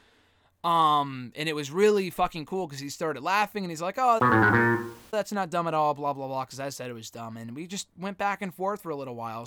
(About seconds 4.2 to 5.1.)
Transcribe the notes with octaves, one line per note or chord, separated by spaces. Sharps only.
B2
A2
G#2
A#2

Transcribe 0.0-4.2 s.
Um, and it was really fucking cool because he started laughing and he's like, "Oh,